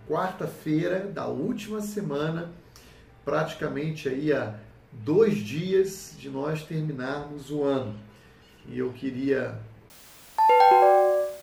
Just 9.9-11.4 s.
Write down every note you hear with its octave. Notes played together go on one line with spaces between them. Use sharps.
A5
B4
G5
F#4
D5